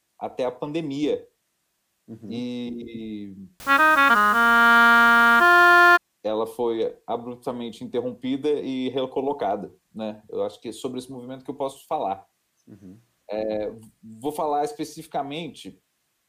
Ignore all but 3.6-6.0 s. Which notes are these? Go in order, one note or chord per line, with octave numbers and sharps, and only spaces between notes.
C#4
D#4
C#4
A#3
G#3
A#3
F4